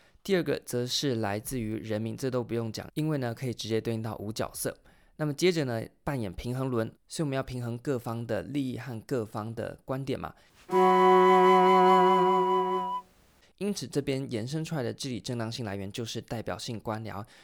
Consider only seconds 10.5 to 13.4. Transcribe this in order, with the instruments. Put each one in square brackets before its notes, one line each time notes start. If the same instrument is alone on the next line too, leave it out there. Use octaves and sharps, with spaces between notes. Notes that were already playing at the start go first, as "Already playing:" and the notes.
[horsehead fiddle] F#3 [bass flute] F#4 [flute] B5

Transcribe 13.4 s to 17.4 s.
因此这边延伸出来的治理正当性来源就是代表性官僚，